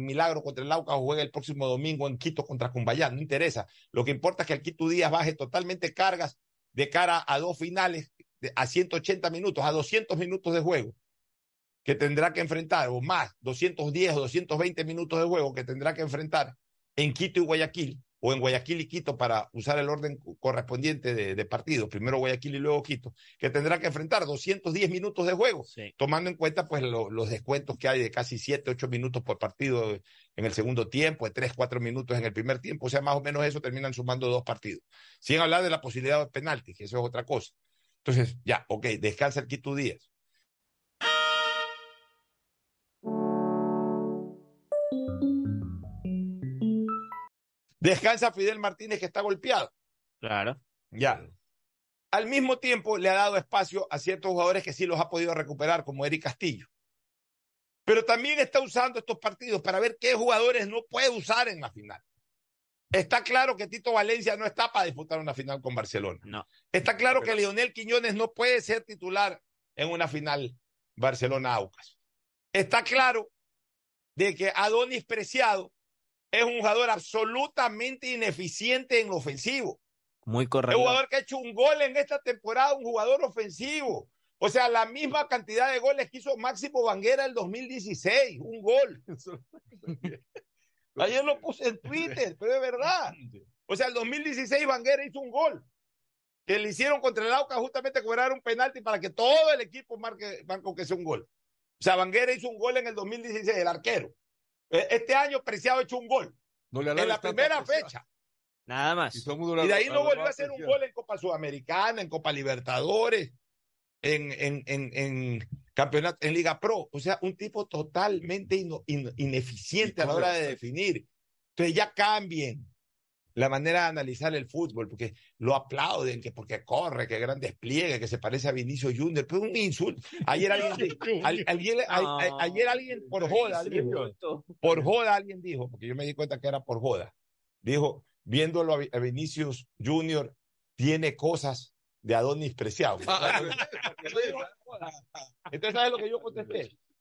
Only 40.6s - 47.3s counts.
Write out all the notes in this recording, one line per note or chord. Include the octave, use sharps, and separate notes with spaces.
A#4 D#5
D3 F#3 A3
D5
C4
F#2
C#4
G#2
F2
G1
F#3
C3
A3
E6
B5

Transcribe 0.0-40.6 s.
Milagro contra el Aucas o juegue el próximo domingo en Quito contra Cumbayán? No interesa. Lo que importa es que el Quito Díaz baje totalmente cargas de cara a dos finales a 180 minutos, a 200 minutos de juego que tendrá que enfrentar, o más, 210 o 220 minutos de juego que tendrá que enfrentar en Quito y Guayaquil, o en Guayaquil y Quito para usar el orden correspondiente de, de partido, primero Guayaquil y luego Quito, que tendrá que enfrentar 210 minutos de juego, Sí. tomando en cuenta pues lo- los descuentos que hay de casi 7, 8 minutos por partido en el segundo tiempo, de 3, 4 minutos en el primer tiempo, o sea, más o menos eso terminan sumando dos partidos. Sin hablar de la posibilidad de penalti, que eso es otra cosa. Entonces, ya, ok, descansa el Quito Díaz.